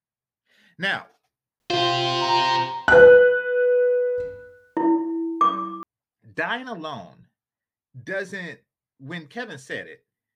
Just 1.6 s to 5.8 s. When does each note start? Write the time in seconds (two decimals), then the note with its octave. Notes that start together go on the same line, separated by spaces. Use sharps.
1.70 F4 G4 C5
2.21 A#5
2.88 B4 F#6
4.77 E4
5.41 D6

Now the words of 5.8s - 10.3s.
dying alone doesn't, when Kevin said it,